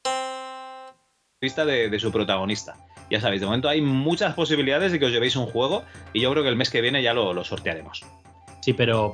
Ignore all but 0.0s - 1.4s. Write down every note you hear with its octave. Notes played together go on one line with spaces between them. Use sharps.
C4